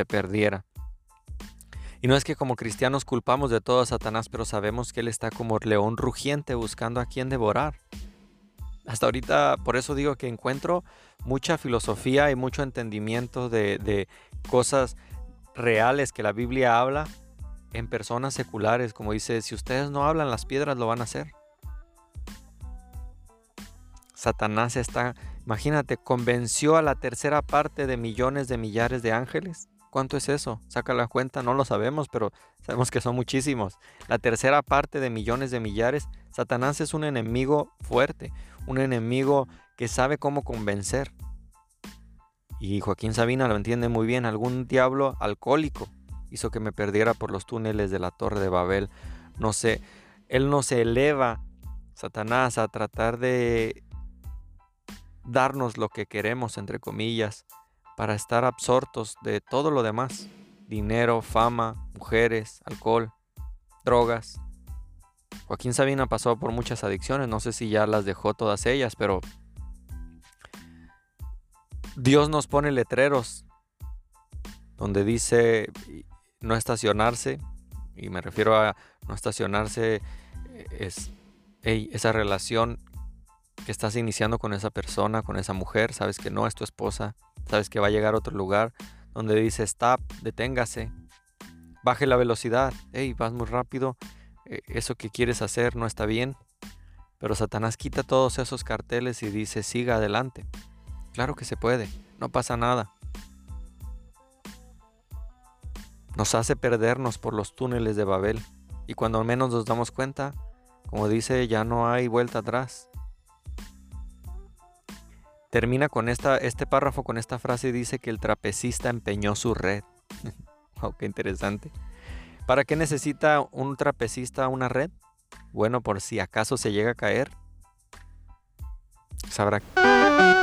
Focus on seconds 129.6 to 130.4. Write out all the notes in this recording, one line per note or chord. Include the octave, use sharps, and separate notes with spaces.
F#4
B3 G4
D4
F#3 F#4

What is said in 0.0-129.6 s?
perdiera. Y no es que como cristianos culpamos de todo a Satanás, pero sabemos que Él está como león rugiente buscando a quien devorar. Hasta ahorita, por eso digo que encuentro mucha filosofía y mucho entendimiento de, de cosas reales que la Biblia habla en personas seculares, como dice, si ustedes no hablan, las piedras lo van a hacer. Satanás está Imagínate, convenció a la tercera parte de millones de millares de ángeles. ¿Cuánto es eso? Saca la cuenta, no lo sabemos, pero sabemos que son muchísimos. La tercera parte de millones de millares. Satanás es un enemigo fuerte, un enemigo que sabe cómo convencer. Y Joaquín Sabina lo entiende muy bien. Algún diablo alcohólico hizo que me perdiera por los túneles de la Torre de Babel. No sé, él no se eleva, Satanás, a tratar de darnos lo que queremos, entre comillas, para estar absortos de todo lo demás. Dinero, fama, mujeres, alcohol, drogas. Joaquín Sabina pasó por muchas adicciones, no sé si ya las dejó todas ellas, pero Dios nos pone letreros donde dice no estacionarse, y me refiero a no estacionarse, es esa relación que estás iniciando con esa persona, con esa mujer, sabes que no es tu esposa, sabes que va a llegar a otro lugar donde dice stop, deténgase, baje la velocidad, hey, vas muy rápido, eh, eso que quieres hacer no está bien. Pero Satanás quita todos esos carteles y dice siga adelante. Claro que se puede, no pasa nada. Nos hace perdernos por los túneles de Babel y cuando menos nos damos cuenta, como dice, ya no hay vuelta atrás termina con este párrafo con esta frase y dice que el trapecista empeñó su red. oh, qué interesante. ¿Para qué necesita un trapecista una red? Bueno, por si acaso se llega a caer, sabrá